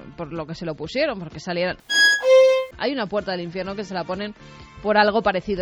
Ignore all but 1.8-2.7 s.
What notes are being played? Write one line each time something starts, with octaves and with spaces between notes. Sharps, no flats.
G#6
C5